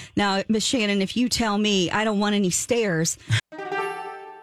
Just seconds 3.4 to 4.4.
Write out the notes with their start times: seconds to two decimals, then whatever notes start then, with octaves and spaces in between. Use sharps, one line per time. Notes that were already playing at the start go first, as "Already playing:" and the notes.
3.52 D#4
3.58 G4
3.65 F#4
3.72 G4
3.78 A4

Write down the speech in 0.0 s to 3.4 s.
Now, Miss Shannan, if you tell me I don't want any stairs,